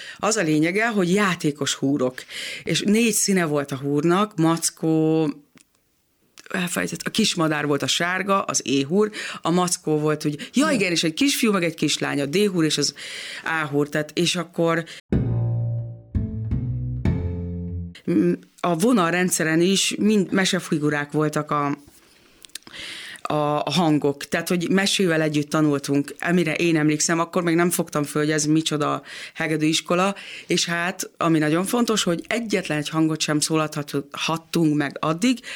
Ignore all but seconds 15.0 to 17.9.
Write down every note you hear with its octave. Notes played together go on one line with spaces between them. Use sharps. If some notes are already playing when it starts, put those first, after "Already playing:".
A#1
A2
B1
F2